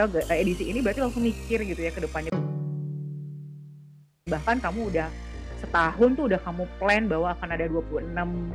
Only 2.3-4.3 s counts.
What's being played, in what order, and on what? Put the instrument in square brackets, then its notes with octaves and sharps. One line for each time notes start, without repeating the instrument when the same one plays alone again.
[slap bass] D3 E3 F#3